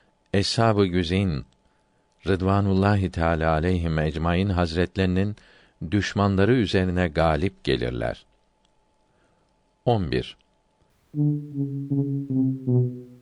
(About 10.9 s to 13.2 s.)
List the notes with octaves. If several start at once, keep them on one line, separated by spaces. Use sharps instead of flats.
D3
C#3
C#3
C3
B2